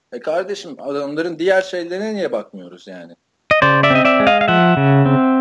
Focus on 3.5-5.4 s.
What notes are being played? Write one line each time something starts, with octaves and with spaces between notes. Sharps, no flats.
D#5
C#3 C5 D5
D5 E5
C4 D#5
D5 E5
G#3
D#5 F5
F5
F3 E5 F#5
C#3
C4